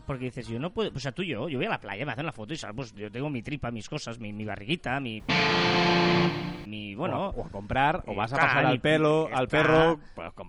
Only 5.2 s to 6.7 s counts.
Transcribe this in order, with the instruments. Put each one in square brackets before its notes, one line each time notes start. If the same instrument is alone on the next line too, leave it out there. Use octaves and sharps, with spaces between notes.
[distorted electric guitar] D3 F3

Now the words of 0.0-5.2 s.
Porque dices, yo no puedo. O sea, tú y yo, yo voy a la playa, me hacen la foto y sabes, pues yo tengo mi tripa, mis cosas, mi, mi barriguita, mi.